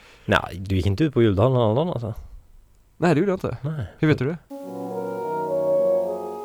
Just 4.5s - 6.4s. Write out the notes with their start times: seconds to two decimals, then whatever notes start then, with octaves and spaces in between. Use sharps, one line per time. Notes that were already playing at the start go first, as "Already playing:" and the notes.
Already playing: C#4
4.62 A#2 F#3 B3
4.89 A#4
5.19 F#2 D#3 A#3
5.47 C#5
5.75 F#2 F3 A#3
6.04 G#4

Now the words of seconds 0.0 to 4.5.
Nej, du gick inte ut på juldagen någon annan alltså? Nej, det gjorde jag inte. Nej. Hur vet du det?